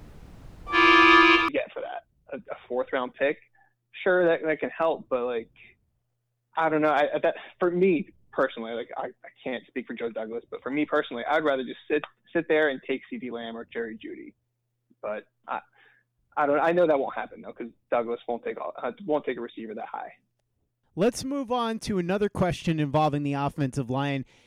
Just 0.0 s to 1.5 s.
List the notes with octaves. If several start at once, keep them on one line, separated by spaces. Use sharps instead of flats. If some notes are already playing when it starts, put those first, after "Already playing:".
E4 F4 D6 D#6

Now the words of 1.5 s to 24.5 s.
get for that? A, a, fourth round pick? Sure, that that can help, but like I don't know. I, that for me personally, like I, I can't speak for Joe Douglas, but for me personally, I'd rather just sit sit there and take CeeDee Lamb or Jerry Jeudy. But I, I don't. I know that won't happen though because Douglas won't take all, uh, won't take a receiver that high. Let's move on to another question involving the offensive line.